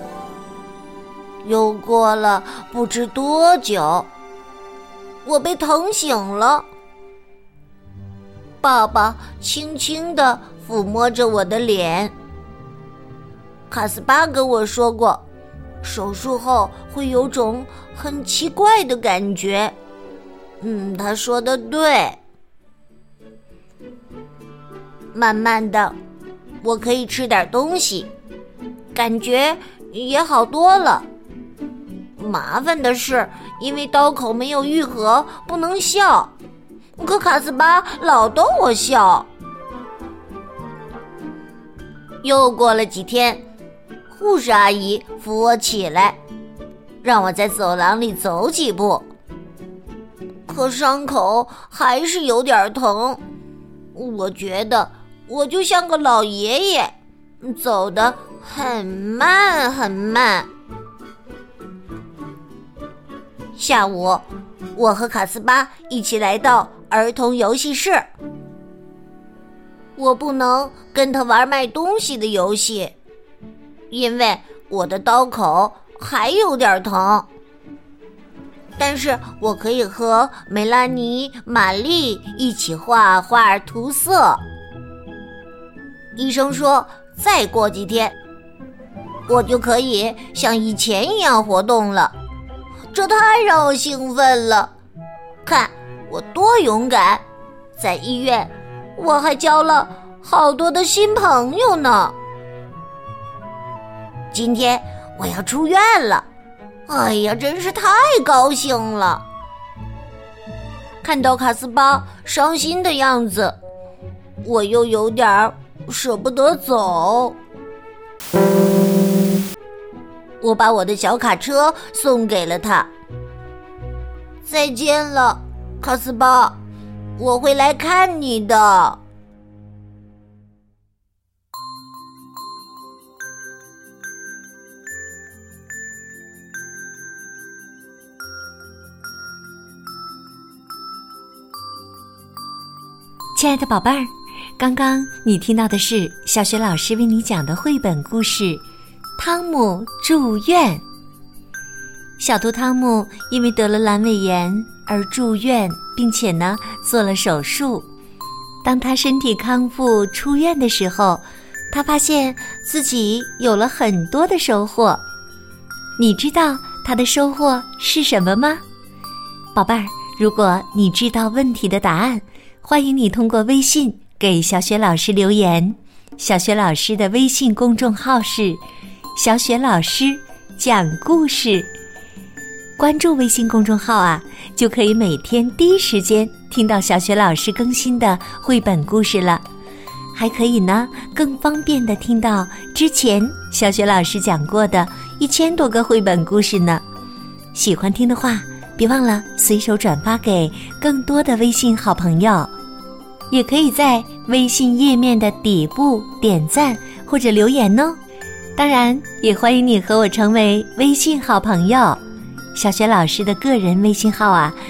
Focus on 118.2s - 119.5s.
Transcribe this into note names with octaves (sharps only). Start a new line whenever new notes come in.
F3 G3